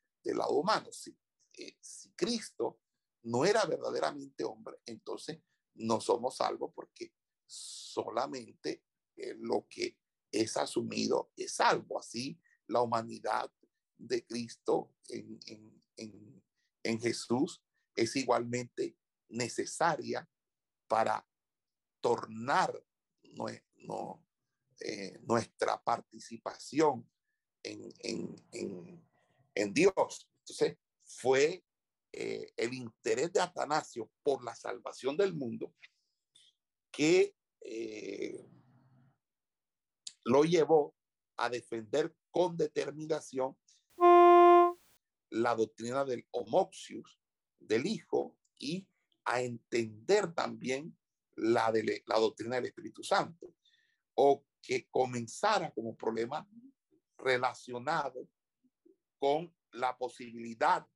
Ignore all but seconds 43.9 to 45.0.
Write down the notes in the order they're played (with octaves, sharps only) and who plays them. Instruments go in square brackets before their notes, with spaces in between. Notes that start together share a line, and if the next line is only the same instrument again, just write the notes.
[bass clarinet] F4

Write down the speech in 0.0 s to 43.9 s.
del lado humano. Si, eh, si Cristo no era verdaderamente hombre, entonces no somos salvos porque solamente eh, lo que es asumido es salvo. Así la humanidad de Cristo en, en Jesús es igualmente necesaria para tornar eh, nuestra participación en, Dios. Entonces, fue eh, el interés de Atanasio por la salvación del mundo que eh, lo llevó a defender con determinación